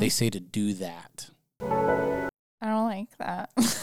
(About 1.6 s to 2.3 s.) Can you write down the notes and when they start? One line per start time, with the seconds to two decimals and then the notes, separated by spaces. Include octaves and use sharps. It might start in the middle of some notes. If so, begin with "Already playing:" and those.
Already playing: F#2 C#3 A3 C#4 B4
1.71 A4 C#5
1.88 B4 E5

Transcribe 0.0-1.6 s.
They say to do that.